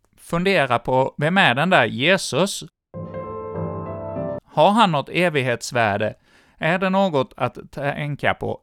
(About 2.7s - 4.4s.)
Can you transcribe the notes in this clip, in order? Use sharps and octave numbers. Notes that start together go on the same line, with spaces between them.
G2 E3 A3 C5
A4
C5
A4
G2 E3 A3 C5
E5
C3 E3 G3 D5